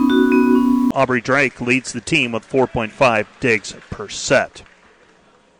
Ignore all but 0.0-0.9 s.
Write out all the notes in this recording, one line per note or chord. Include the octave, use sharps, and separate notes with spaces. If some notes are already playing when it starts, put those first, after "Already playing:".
Already playing: B3 C#4 D#4
F#4
B3
C#4